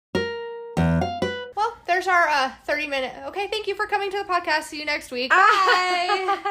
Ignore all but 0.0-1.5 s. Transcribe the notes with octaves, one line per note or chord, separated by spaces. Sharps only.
A#4
E2
F5
B4